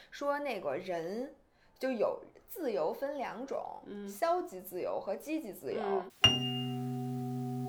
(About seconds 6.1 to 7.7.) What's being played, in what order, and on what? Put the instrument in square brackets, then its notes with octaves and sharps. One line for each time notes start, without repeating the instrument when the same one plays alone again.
[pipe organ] C3 B3 [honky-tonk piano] F7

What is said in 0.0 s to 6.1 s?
说那个人就有自由分两种，消极自由和积极自由。